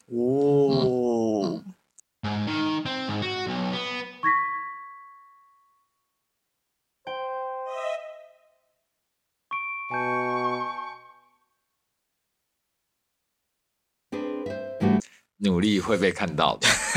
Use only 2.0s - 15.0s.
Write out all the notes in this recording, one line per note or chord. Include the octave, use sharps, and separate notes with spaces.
G#2
D#3
C4
G#2
F#4
B1
B3
C#6 G#6 A#6 B6
C5 G5
D#5 E5
C#6 D7
B2 G#5 A5 C#6 G6
C4 D4 G#4 B4
C5 E5
G#2 E3 G3 A3 D4 F#4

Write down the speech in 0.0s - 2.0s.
哦，